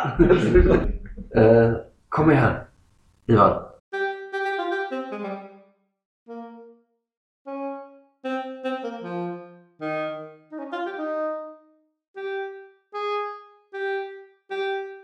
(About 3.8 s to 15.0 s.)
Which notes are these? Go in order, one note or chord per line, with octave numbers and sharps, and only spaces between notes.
G4
G4
G4
F4
G4
C4
G#3
G3
A#3
C#4
C4
C4
A#3
F3
D#3
D#4
C#4
F4
G4
D#4
G4
G#4
G4
G4